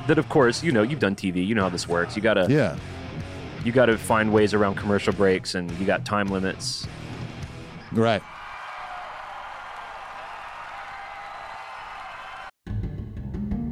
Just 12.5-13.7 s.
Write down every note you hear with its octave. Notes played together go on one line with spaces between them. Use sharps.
G#1 F#2
D3
A3
C2
F#3 G#3
D3 A#3